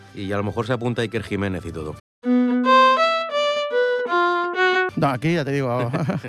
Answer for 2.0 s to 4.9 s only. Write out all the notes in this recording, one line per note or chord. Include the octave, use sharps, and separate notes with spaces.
B3
C5
E5
D5
B4
F4
F#4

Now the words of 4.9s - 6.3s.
No, aquí ya te digo,